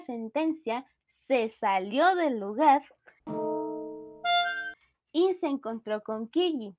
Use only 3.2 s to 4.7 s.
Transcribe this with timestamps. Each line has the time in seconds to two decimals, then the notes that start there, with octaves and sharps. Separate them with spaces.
3.27 D#3 A3 D#4
4.23 F5
4.44 G6